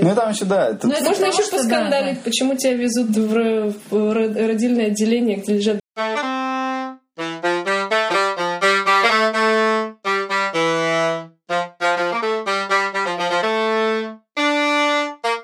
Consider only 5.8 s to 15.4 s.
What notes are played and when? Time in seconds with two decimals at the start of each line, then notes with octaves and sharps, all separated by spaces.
5.98 A3
6.15 D4
6.22 C4
7.18 E3
7.42 F3
7.66 G3
7.90 A3
8.10 F3
8.13 G3
8.37 F3
8.62 G3
8.85 G3
9.03 A#3
9.09 A3
9.34 A3
10.05 G3
10.30 G3
10.54 E3
11.50 F3
11.81 F3
11.97 F3
12.12 A#3
12.22 A3
12.46 G3
12.69 G3
12.93 G3
13.06 F3
13.18 F3
13.30 F3
13.42 A3
14.38 D4
15.24 A#3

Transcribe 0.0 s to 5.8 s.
Ну там еще, да. Ну, Можно еще поскандалить, почему тебя везут в ро- в ро- родильное отделение, где лежат